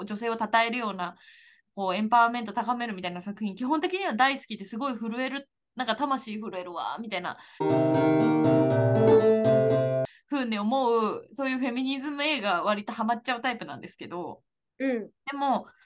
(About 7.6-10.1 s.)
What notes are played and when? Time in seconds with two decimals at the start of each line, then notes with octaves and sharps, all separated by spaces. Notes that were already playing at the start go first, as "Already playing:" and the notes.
Already playing: D#3 G4
7.69 C3
7.94 D#3
8.20 A#3
8.44 C3
8.70 A#2
8.95 A3
9.07 A4
9.20 A3
9.44 C3
9.70 C3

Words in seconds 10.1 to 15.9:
風に思う、そういうフェミニズム映画割とハマっちゃうタイプなんですけど、うん。でも、